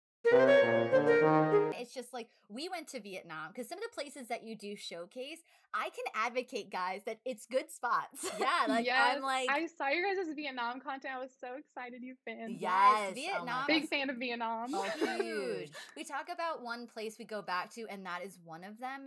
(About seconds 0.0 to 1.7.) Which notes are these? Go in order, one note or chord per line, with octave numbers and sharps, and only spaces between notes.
A#4
C3 B4
C5
C#5
A#2
D3 C5
A#4
D#3
G#4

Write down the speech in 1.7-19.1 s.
it's just like we went to Vietnam because some of the places that you do showcase I can advocate guys that it's good spots yeah like yes, i'm like I saw your guys' Vietnam content. I was so excited you fans. Yes, oh Vietnam Big fan of Vietnam. Oh, huge. We talk about one place we go back to, and that is one of them.